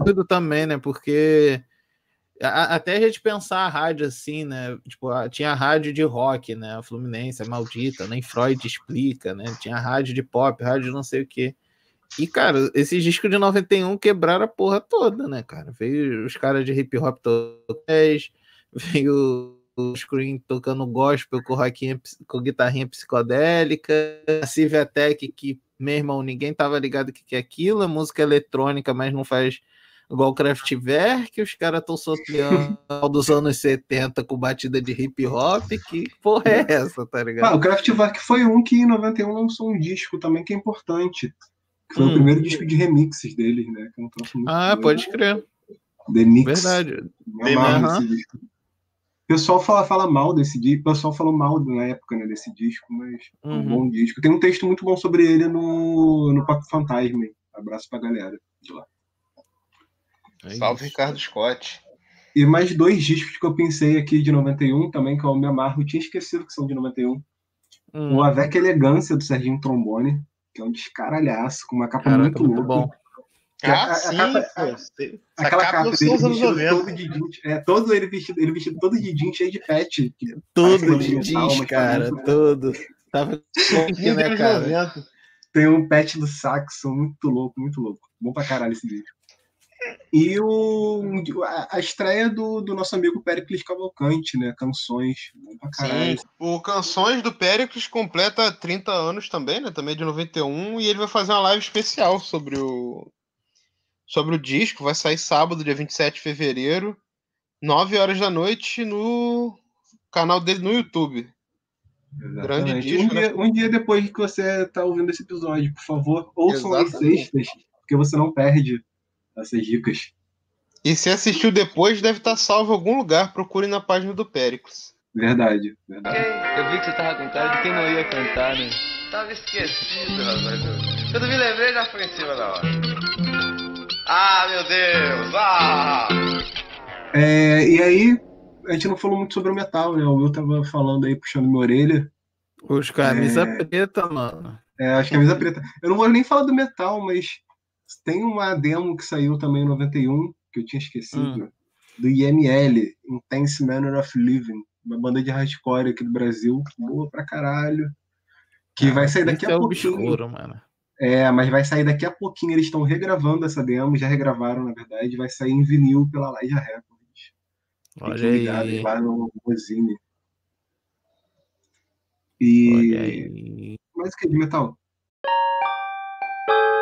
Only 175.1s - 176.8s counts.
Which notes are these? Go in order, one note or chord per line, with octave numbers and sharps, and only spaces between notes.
C#5 A#5
G5 D6
G5
A4 C#5 G#5 D6 D#6 G6